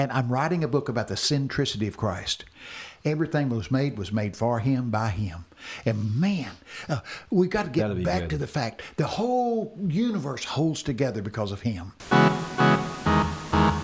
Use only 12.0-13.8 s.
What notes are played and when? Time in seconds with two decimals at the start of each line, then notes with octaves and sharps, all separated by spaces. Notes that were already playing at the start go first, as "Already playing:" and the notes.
12.11 C#3 E3 G#3 B3 F#4
12.58 C#3 E3 G#3 B3 F#4
13.06 E2 D#3 G#3
13.52 E2 D#3 G#3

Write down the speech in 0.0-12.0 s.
And I'm writing a book about the centricity of Christ. Everything that was made was made for him by him. And man, uh, we got to get back good. to the fact the whole universe holds together because of him.